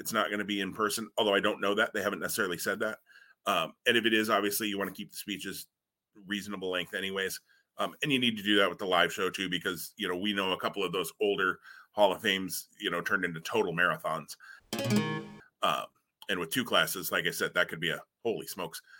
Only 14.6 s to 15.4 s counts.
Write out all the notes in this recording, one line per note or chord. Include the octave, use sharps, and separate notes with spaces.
A#2
C#4
B2
G#3
D#3